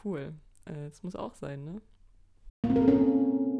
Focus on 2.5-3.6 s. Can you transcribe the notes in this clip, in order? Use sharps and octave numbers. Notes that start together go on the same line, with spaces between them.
A#3
C4
A#4
A4
C#4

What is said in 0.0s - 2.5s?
cool. Äh, Das muss auch sein, ne?